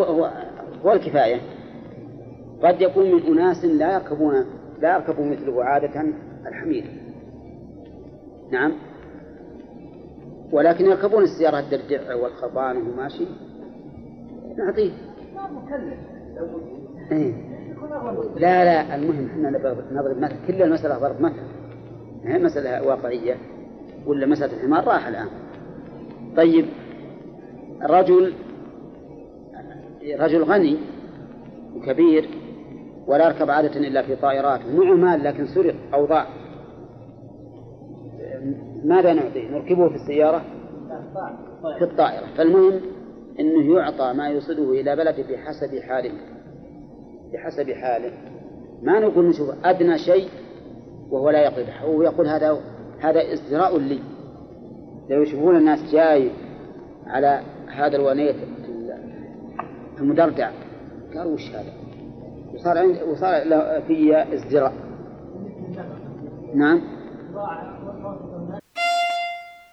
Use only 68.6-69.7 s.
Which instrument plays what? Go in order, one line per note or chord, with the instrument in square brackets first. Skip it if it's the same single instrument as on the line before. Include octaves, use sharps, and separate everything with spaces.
[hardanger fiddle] F5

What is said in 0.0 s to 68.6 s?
هو, هو الكفاية. قد يكون من أناس لا يركبون لا يركب مثله عادة الحمير. نعم. ولكن يركبون السيارة الدردع والخربان وهو ماشي نعطيه. إيه. لا لا المهم إحنا نضرب مثل كل المسألة ضرب مثل. هي مسألة واقعية. ولا مسألة الحمار راح الآن. طيب رجل رجل غني وكبير ولا يركب عادة إلا في طائرات معه مال لكن سرق أو ضاع ماذا نعطيه؟ نركبه في السيارة؟ في الطائرة. فالمهم أنه يعطى ما يوصله إلى بلده بحسب حاله. بحسب حاله. ما نقول نشوف أدنى شيء وهو لا يقضي يقول هذا هذا ازدراء لي. لو يشوفون الناس جاي على هذا الونية المدردع قالوا وش هذا؟ وصار عند وصار في ازدراء نعم.